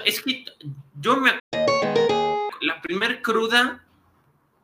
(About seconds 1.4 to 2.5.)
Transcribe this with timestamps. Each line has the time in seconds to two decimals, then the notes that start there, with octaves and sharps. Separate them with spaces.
1.53 D#2 D#5
1.67 C#5
1.82 D#3 G#3 B3
1.96 A#4
2.09 D#2 G#4